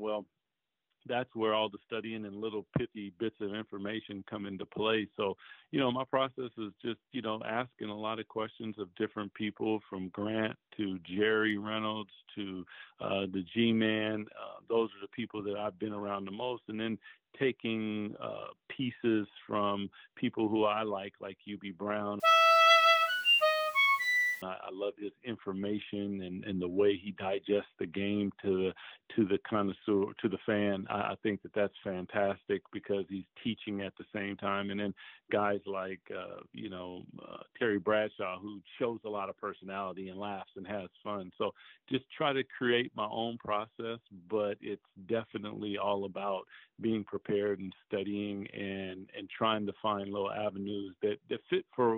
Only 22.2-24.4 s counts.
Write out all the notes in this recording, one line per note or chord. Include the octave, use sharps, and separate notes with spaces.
E5
F#6
F7
D#5
C#6
B6